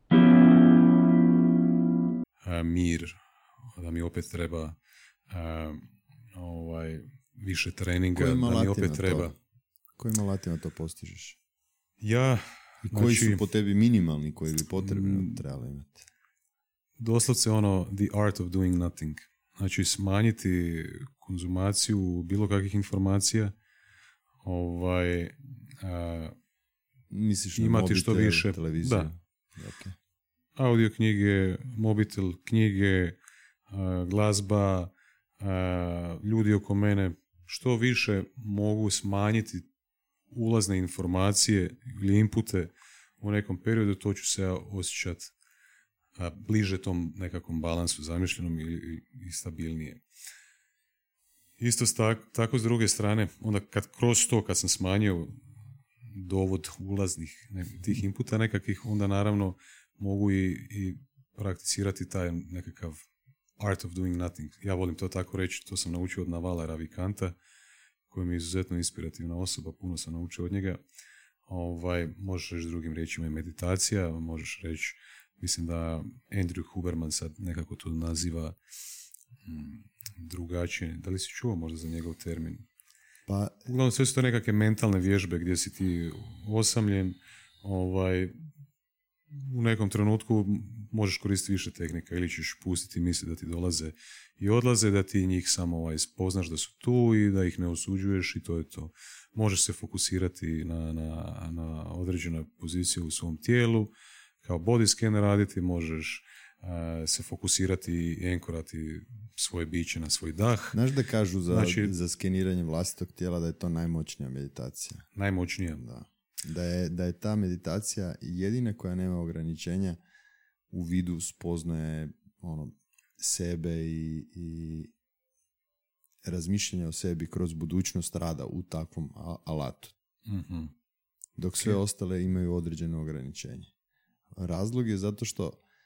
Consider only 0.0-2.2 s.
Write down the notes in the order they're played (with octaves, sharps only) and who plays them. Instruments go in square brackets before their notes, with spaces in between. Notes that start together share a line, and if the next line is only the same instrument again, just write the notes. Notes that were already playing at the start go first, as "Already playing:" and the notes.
[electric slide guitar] F3 B3 C#4 E4 G4